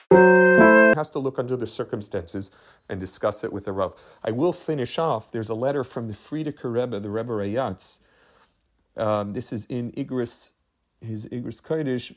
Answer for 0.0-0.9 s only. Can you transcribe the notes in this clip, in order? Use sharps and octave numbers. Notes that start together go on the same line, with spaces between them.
F#3 C5
A3 E4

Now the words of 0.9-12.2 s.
has to look under the circumstances and discuss it with the Rav. I will finish off there's a letter from the Frierdiker Rebbe the Rebbe Rayatz um, this is in Igros his Igros Kodesh,